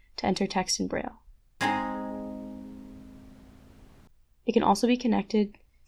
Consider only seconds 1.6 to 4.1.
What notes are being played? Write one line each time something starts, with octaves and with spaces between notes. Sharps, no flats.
G#3 C4 D#4 G#4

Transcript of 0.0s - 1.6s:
to enter text in Braille.